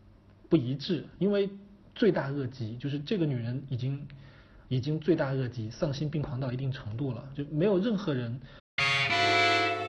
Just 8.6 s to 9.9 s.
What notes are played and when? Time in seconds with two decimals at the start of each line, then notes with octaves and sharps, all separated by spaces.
8.79 G#4 C#5 F5
9.10 G#2 D4 E4 F#4 A4 F5 B5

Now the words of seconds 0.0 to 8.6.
不一致，因为罪大恶极，就是这个女人已经已经罪大恶极、丧心病狂到一定程度了，就没有任何人